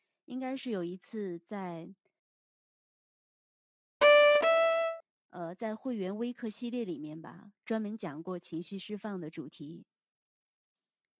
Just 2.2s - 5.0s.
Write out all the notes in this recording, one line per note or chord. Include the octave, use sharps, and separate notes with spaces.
D5
E5